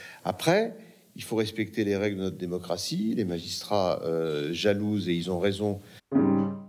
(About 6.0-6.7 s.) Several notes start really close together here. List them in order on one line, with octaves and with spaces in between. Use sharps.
C#3 G#2 G3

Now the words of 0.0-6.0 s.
Après, il faut respecter les règles de notre démocratie. Les magistrats euh, jalousent et ils ont raison